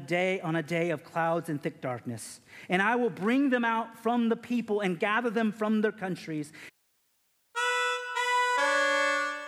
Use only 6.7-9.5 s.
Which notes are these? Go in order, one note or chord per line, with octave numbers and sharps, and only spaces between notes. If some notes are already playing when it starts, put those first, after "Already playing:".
B4 E6
B4 B5
D4 C#5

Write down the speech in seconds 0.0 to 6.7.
day on a day of clouds and thick darkness. And I will bring them out from the people and gather them from their countries,